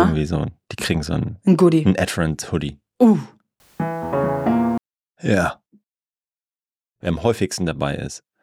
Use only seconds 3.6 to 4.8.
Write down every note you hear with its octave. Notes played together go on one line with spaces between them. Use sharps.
E3
E2
C#3 C#4
E3
E2 A#2 A#3